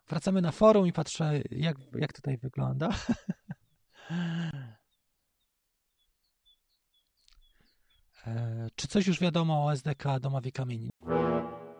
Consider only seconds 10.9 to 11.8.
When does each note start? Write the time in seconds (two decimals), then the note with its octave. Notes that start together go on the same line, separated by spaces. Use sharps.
11.03 E2
11.06 A#2
11.09 E3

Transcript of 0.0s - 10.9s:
Wracamy na forum i patrzę, jak, jak tutaj wygląda. czy coś już wiadomo o SDK do Mavic Mini?